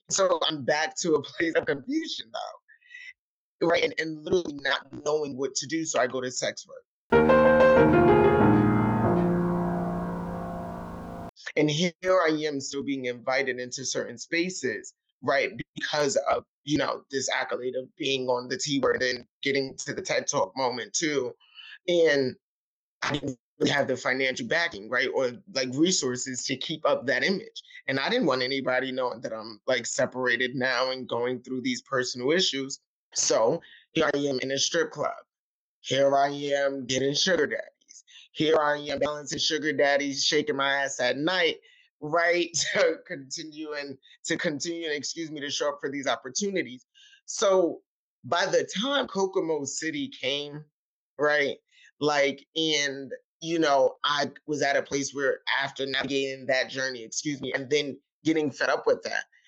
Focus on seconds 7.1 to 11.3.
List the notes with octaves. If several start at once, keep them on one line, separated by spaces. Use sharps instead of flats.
D#2 D#3 A#4
C5
C5
C5
F1 D#2 D#3 A#4
F4
G#4
G#4
A#1 G#2 D#3
G#1 G#2 F3